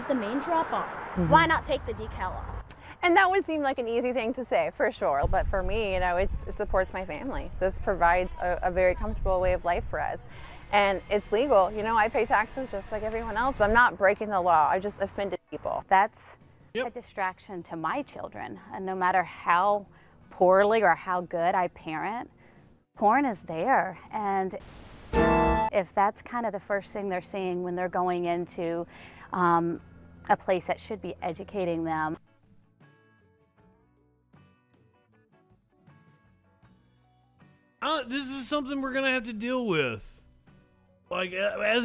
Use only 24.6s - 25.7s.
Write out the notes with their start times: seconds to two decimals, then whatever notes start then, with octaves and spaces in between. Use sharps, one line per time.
25.13 B1 E3 G#3 A#3 E5 A5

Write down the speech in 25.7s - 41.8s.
if that's kind of the first thing they're seeing when they're going into um, a place that should be educating them. Uh, this is something we're going to have to deal with. Like, uh, as